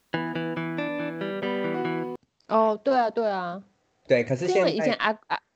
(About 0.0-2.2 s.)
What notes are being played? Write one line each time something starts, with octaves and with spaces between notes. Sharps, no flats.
E3 B3
E3
E3
D4
E3
G3
G3 B3
E3
F#4
E3